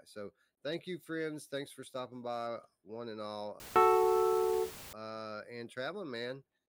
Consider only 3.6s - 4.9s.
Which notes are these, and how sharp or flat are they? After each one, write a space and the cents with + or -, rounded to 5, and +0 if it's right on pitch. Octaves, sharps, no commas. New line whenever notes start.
F#4 +0 A4 +0 E6 +0